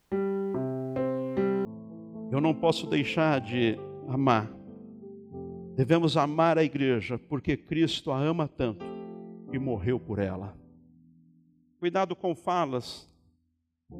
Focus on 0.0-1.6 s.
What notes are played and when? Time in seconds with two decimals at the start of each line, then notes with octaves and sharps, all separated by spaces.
0.12 G3
0.54 C3
0.96 C4
1.37 G3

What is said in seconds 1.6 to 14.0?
Eu não posso deixar de amar. Devemos amar a igreja porque Cristo a ama tanto e morreu por ela. Cuidado com falas